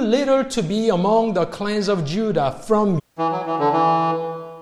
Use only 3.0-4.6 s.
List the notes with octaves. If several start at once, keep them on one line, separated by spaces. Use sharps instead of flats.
E3
F#3
E3
D3
E3